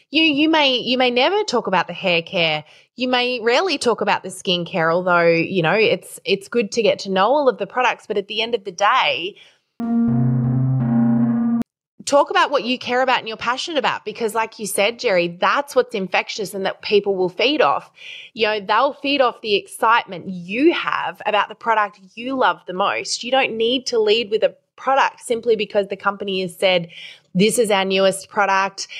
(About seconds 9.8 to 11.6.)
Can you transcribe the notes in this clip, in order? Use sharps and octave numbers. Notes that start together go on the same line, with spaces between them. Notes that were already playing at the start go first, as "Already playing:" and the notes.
Already playing: A#3
C3
C3
A#3
B3